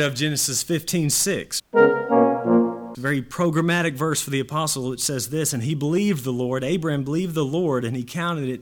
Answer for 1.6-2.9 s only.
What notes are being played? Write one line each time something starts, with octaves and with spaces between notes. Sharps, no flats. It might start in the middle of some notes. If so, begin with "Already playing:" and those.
C#3 G#3 B3 A#4
B2 A#3 C#4
A#2 F3 A#3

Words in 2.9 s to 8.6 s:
Very programmatic verse for the apostle. It says this And he believed the Lord, Abraham believed the Lord, and he counted it